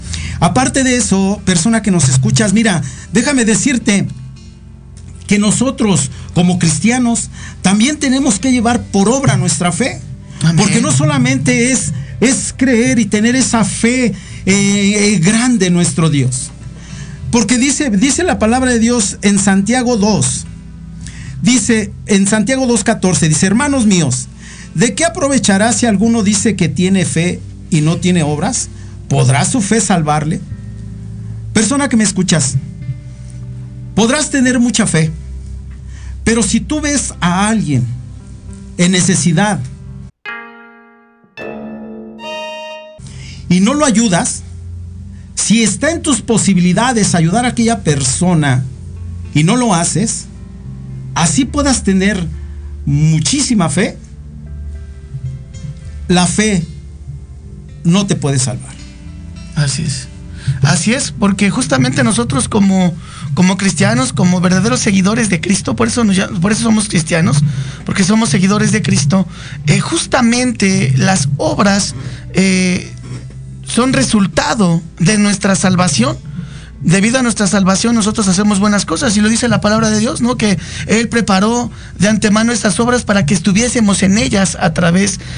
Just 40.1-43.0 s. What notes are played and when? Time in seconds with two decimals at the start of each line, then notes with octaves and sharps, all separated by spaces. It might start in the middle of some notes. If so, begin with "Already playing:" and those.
40.26 A#3 G#4
41.37 G1 C#2 A3 C#4 A5
42.19 D#5 A#5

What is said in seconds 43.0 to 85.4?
y no lo ayudas, si está en tus posibilidades ayudar a aquella persona y no lo haces, así puedas tener muchísima fe, la fe no te puede salvar. Así es. Así es, porque justamente nosotros como como cristianos, como verdaderos seguidores de Cristo, por eso, por eso somos cristianos, porque somos seguidores de Cristo, eh, justamente las obras eh, son resultado de nuestra salvación. Debido a nuestra salvación nosotros hacemos buenas cosas y lo dice la palabra de Dios, ¿no? Que Él preparó de antemano estas obras para que estuviésemos en ellas a través